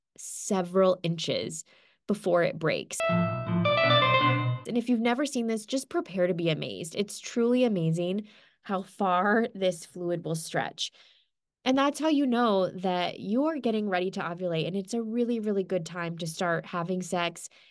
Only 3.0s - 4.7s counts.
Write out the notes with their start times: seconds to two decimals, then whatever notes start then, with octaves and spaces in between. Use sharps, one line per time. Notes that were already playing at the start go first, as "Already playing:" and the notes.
Already playing: E5
3.09 A2 F3
3.28 B1
3.47 A2 F3
3.64 B1 D5
3.77 E5
3.83 B2 B3 D4
3.90 D5
4.02 B1 C5
4.14 C5
4.21 B2 B3 D4
4.39 B2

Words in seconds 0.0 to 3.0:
several inches before it breaks.